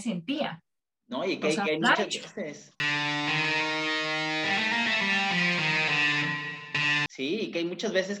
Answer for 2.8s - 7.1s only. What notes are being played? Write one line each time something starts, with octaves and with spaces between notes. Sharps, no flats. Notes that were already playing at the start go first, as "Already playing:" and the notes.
Already playing: D3
D#3
G3
A3
A#3
A3
G3
F3
D#3
D3
D3